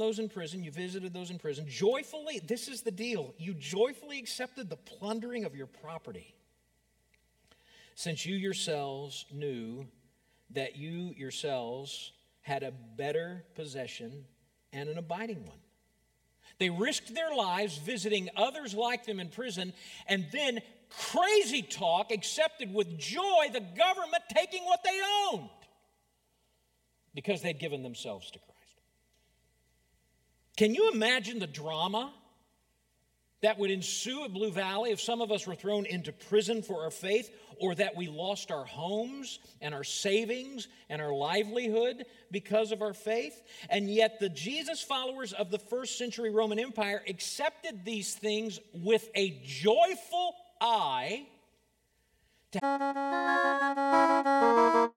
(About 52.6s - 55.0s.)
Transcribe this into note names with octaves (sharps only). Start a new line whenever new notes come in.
C#4
C#4
C#4
F4
C#5
C#4
C#4
C#4
E4
C#4
C#4
A#3
E4
A#3